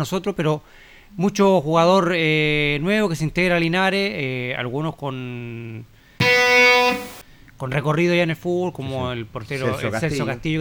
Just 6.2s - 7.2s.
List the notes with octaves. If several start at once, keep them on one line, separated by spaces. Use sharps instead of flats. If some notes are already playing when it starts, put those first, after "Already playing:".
B3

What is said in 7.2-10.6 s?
con recorrido ya en el fútbol, como el portero Celso el Celso Castillo.